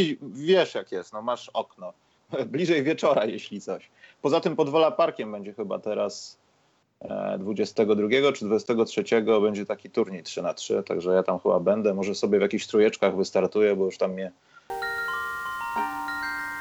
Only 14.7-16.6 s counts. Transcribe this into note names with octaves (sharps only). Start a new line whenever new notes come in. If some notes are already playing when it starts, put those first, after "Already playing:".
Already playing: G4 A#4 G5 A#5
F6 A#6
F6
C6
D6
C6
A#5
D4 A#4 G5 A#5 F6
F6 A#6
G6 C7
F6 A#6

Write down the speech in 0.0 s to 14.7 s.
wiesz jak jest, no masz okno. Bliżej wieczora, jeśli coś. Poza tym pod Wola Parkiem będzie chyba teraz 22 e, czy 23 będzie taki turniej 3 na 3 także ja tam chyba będę. Może sobie w jakichś trójeczkach wystartuję, bo już tam mnie